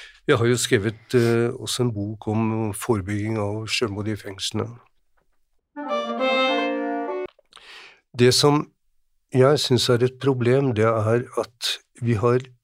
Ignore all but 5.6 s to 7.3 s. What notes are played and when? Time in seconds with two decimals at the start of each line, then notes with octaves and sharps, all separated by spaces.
5.76 D4
5.83 C4
5.90 A#3 D5
6.04 A#3
6.19 C4 C5
6.28 A#3
6.33 C4
6.48 A#3 D4
7.06 D4 F#4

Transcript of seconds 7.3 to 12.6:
Det som jeg syns er et problem, det er at vi har